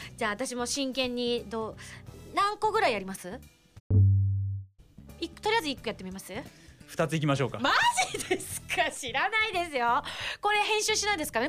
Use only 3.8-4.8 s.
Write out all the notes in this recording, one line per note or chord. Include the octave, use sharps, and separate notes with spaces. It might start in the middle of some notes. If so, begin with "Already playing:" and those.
G2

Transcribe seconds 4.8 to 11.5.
いとりあえず1個やってみます？2ついきましょうか。マジですか？知らないですよ。これ編集しないですかね？